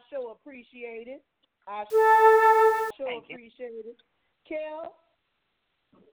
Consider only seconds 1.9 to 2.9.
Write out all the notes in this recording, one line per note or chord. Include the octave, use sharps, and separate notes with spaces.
A4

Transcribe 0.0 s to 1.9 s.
sure appreciate it. I